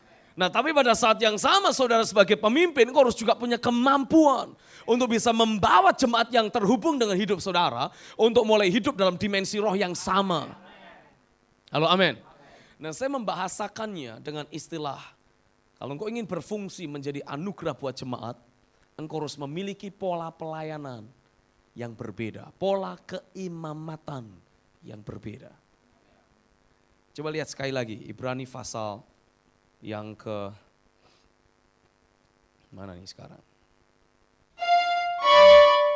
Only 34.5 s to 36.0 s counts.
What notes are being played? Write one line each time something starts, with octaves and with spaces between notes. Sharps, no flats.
F5
D5 B5 C#6